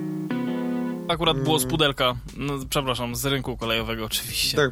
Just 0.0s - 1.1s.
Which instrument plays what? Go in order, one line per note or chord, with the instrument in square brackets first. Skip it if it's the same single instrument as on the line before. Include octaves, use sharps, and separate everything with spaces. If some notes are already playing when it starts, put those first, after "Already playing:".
Already playing: [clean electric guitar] D#3 F#3
[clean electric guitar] C#3 F3 [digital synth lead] B3
[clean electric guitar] F3 G#3